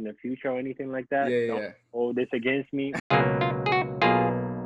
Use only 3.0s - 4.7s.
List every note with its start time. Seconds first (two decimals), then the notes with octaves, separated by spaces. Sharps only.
3.10 C#2 B2 F#3 A#3 F4 G#4
3.41 F4
3.66 G#4
3.72 F#4
4.02 B1 B2 A#3 F4 G#4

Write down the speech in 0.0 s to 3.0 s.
in the future or anything like that. Yeah, Don't yeah. hold this against me,